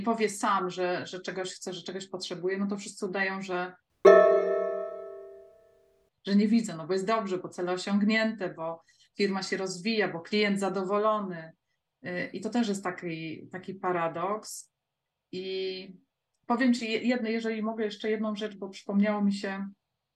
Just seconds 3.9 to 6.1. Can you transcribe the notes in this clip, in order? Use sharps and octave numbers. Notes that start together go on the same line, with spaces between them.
G4 A4 A#4 D#5 E5